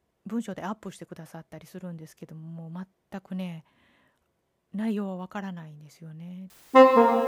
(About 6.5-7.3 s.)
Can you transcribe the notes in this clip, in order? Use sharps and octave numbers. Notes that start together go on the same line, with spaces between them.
C4
A#3